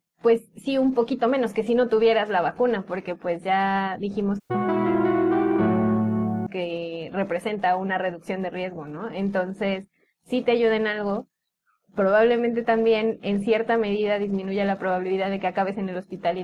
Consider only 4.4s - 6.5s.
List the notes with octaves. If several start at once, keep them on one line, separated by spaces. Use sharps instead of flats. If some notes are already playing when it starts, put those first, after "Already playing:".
B2 G#3 F#4
E4
F4
F#4
G4
A2 F#3 A3 F#4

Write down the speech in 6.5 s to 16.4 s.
que representa una reducción de riesgo, ¿no? Entonces, si te ayuda en algo, probablemente también en cierta medida disminuya la probabilidad de que acabes en el hospital y